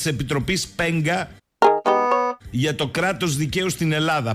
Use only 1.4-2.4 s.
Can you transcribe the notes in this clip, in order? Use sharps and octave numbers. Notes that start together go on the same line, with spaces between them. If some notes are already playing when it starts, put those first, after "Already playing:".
D#3 G#4 A#4
G#3 B3 D#4 G4
C#5